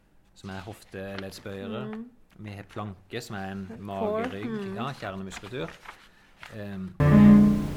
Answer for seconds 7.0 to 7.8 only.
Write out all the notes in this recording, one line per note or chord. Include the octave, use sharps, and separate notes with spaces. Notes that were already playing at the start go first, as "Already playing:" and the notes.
Already playing: F2 D3
G#3